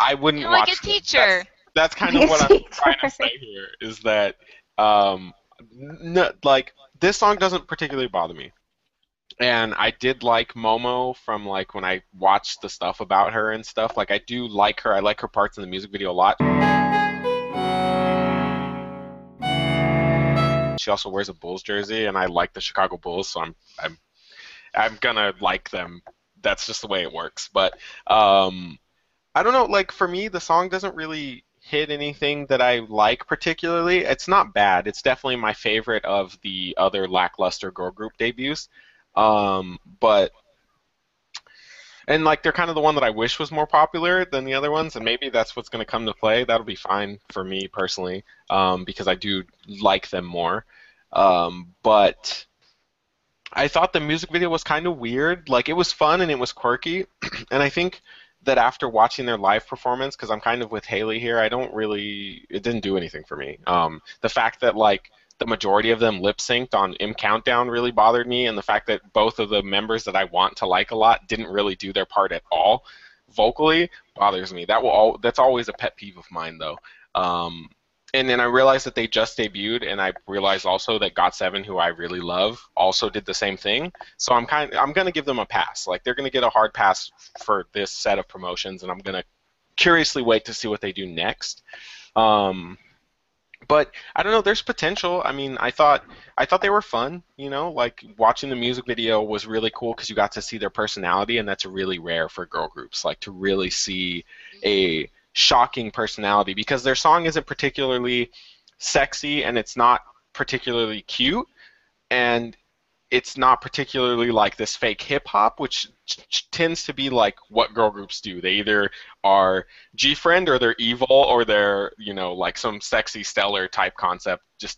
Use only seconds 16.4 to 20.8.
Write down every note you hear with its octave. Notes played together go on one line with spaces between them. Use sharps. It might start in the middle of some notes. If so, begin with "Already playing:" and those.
Already playing: E2 D3 F#3
G#4
G#4
B4
E2 C#3 F#3 F#5
D2 C#3 E3 F#5
E5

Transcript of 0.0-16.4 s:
I wouldn't You're like a them. teacher. That's, that's kind of what I'm trying to say here is that um, n- like this song doesn't particularly bother me. And I did like Momo from like when I watched the stuff about her and stuff. Like I do like her. I like her parts in the music video a lot.